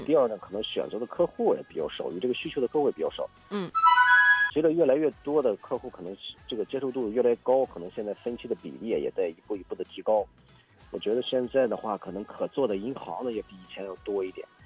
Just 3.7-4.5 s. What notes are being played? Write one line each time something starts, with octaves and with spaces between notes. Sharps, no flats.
E6
B5
F#6
G#6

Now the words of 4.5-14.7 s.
随着越来越多的客户可能这个接受度越来越高，可能现在分期的比例也在一步一步的提高。我觉得现在的话，可能可做的银行呢也比以前要多一点，